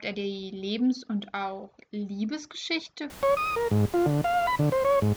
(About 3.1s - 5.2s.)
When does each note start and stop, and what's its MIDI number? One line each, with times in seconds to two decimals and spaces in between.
3.23 3.34 73
3.37 3.55 87
3.56 3.68 70
3.71 3.85 44
3.94 4.06 65
4.06 4.21 50
4.24 4.47 77
4.47 4.55 83
4.59 4.69 50
4.72 4.83 72
4.85 4.99 73
5.02 5.13 44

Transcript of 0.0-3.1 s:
er die Lebens- und auch Liebesgeschichte